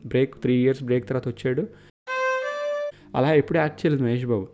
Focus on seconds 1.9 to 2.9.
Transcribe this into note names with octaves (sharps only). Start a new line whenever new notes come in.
C5
D5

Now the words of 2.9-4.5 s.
అలా ఎప్పుడు యాక్ట్ చేయలేదు Mahesh Babu.